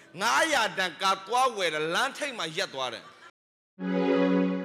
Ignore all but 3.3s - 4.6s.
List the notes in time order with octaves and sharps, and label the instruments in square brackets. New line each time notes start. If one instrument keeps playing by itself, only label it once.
[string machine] F#3 C#4 G#4 B4